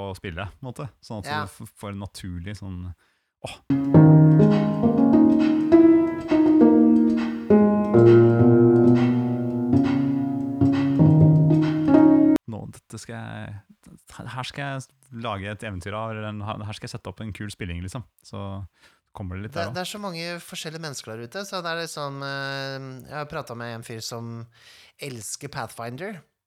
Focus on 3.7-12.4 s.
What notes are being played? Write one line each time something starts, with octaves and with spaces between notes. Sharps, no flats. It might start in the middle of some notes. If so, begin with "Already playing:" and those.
Already playing: C#3
D#3
G#3
A#3
C#4
D#4
E4
D#4
D#4
A#3
G#3
A#2
B2
B2
C#3
C#3
D#3
C#3
D#3
D#4
C#4
D#4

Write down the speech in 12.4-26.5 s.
nå, dette skal jeg Her skal jeg lage et eventyr av, eller her skal jeg sette opp en kul spilling, liksom. Så kommer det litt Det, der det er så mange forskjellige mennesker der ute. Så det er liksom eh, Jeg har prata med en fyr som elsker Pathfinder.